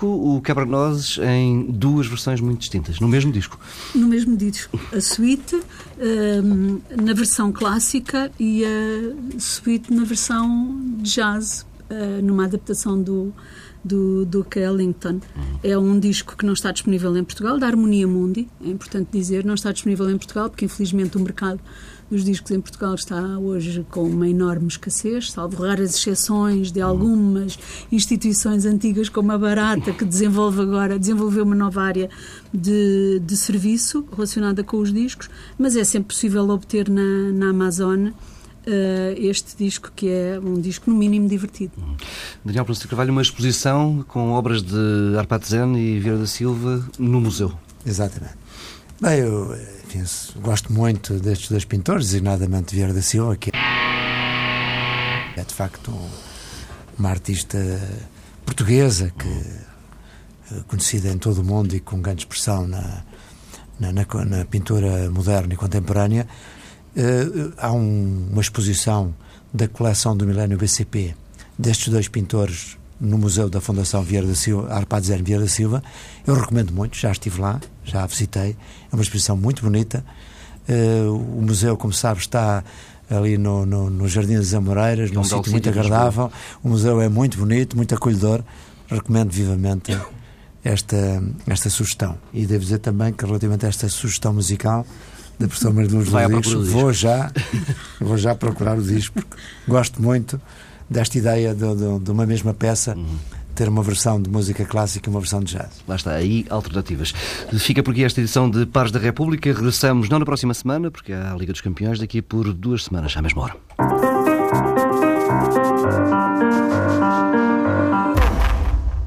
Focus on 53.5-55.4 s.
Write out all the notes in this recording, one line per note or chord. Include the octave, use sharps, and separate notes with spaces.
B2 D#3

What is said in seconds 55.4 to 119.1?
é de facto uma artista portuguesa que eh, conhecida em todo o mundo e com grande expressão na, na, na, na pintura moderna e contemporânea. Uh, há um, uma exposição da coleção do Milénio BCP destes dois pintores no Museu da Fundação Vieira da Silva, Arpad Zé Vieira da Silva. Eu recomendo muito, já estive lá, já a visitei. É uma exposição muito bonita o museu, como sabe, está ali no, no, no Jardim das Amoreiras, num sítio muito agradável. O museu é muito bonito, muito acolhedor. Recomendo vivamente esta, esta sugestão. E devo dizer também que, relativamente a esta sugestão musical, da professora Maria de Luz Rodrigues, vou já, vou já procurar o disco, porque gosto muito desta ideia de, de, de uma mesma peça. Uhum ter uma versão de música clássica e uma versão de jazz. Lá está, aí alternativas. Fica por aqui esta edição de Pares da República. Regressamos não na próxima semana, porque há a Liga dos Campeões, daqui por duas semanas, à mesma hora.